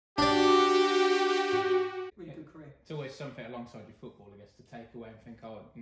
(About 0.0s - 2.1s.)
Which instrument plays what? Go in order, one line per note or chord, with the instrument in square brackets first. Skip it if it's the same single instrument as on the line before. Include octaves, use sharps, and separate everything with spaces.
[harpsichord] D4 D5 [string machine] F#4 [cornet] G4